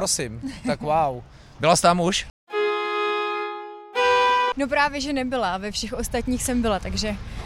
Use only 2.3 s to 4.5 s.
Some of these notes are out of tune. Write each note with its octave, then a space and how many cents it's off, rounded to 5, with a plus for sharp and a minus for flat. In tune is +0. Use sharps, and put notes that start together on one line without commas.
F4 +0 G#4 +5
G4 +0 B4 +0